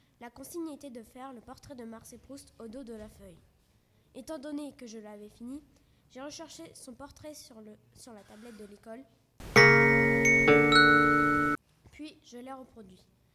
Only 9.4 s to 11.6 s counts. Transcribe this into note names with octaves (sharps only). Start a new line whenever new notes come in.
C#3 A#3 A#6 B6 C#7
C#7
D3
E6 F#6